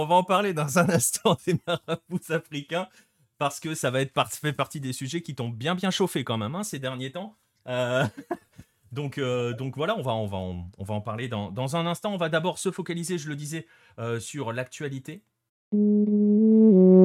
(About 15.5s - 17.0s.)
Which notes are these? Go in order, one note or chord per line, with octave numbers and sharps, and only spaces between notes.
G#3
G#3
A3
F#3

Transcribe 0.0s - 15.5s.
On va en parler dans un instant des marabouts africains parce que ça va être fait partie des sujets qui t'ont bien bien chauffé quand même hein, ces derniers temps. Euh, donc, euh, donc voilà, on va, on va, on, va en parler dans, dans, un instant. On va d'abord se focaliser, je le disais, euh, sur l'actualité